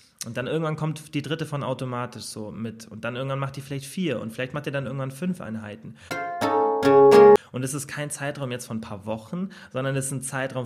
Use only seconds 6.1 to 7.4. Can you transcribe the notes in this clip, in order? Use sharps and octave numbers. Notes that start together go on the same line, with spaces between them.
F4 C5
C#4 D#4 A4
C#3 C#4
G#3 A#3 C#4 F4 G#4 A#4